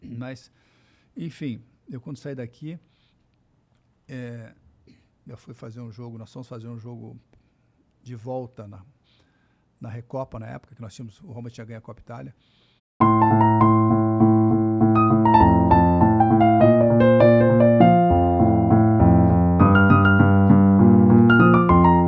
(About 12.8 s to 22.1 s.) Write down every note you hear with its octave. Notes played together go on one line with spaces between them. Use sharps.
A2 C6
A5
A2
A#5
A2 C6
A2
A2
A2
A2
D#6
A2
A#5
A5
F2 A#5
F2 A5
A2 A5
G5
A2
F5
A#2 D#5
D5
A#2
C5
A#2 D5
C5
A#2
D5
F3 F5
F2
A2
A2
F2
F2
G2 D#6
F6
G2 D#6
F6
G2
G2
A#2
A#2
F6
F3 D#6
D6
F2 C6
A#5